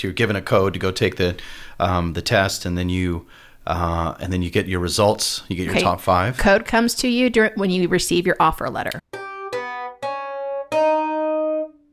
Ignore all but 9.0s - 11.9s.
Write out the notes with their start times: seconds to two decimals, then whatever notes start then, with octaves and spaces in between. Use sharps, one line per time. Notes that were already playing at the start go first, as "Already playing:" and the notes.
9.13 G4
9.53 B3
10.03 C#4
10.72 D#4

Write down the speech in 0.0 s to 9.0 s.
So you're given a code to go take the um, the test, and then you uh, and then you get your results. You get your okay. top five. Code comes to you during, when you receive your offer letter.